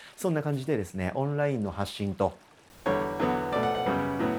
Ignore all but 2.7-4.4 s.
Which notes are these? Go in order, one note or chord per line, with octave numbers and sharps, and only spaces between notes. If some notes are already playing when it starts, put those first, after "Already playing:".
E2 D3 G3 C#5
E2 D3 F#3 B3
B2 A3 D5
F#5
F#5
F#2 C#3 G3 B3
A2 F#3 B3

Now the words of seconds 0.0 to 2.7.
そんな感じでですねオンラインの発信と